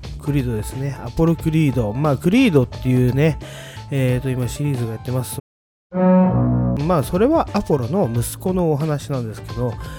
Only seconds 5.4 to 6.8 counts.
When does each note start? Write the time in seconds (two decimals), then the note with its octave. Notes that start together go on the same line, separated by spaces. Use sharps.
5.94 F#3
6.28 B1